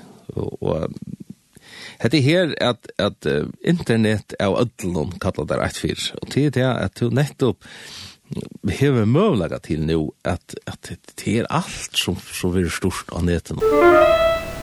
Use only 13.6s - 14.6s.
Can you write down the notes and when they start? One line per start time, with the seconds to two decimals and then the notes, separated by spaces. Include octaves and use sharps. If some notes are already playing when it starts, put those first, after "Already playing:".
13.62 A4
13.71 D4
13.81 F4
13.91 D#5
14.01 E5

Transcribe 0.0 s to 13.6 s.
og, og Hette her at, at uh, internet er ødlån kallar det rett fyr, og til det at du nettopp hever møvlaga til nu at, at det er alt som, som er stort av neten